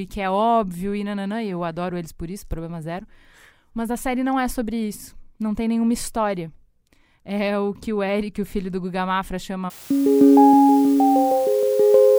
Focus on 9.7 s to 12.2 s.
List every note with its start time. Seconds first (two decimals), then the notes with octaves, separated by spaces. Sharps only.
9.90 C#4
10.06 G#4
10.21 C#4
10.37 G#5
10.53 C#4
10.69 G#4
10.85 C#4
11.00 G5
11.16 C5
11.31 C5
11.47 G#4
11.63 C5
11.79 G#4
11.94 C5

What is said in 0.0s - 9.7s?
e que é óbvio e nananã, eu adoro eles por isso, problema zero. Mas a série não é sobre isso. Não tem nenhuma história é o que o Eric, o filho do Guga Mafra, chama.